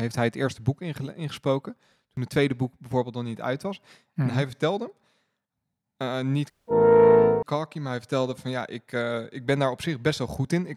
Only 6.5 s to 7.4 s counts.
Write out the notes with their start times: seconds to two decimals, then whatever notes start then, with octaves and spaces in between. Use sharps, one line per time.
6.70 A1 A3 B3 A4 A#4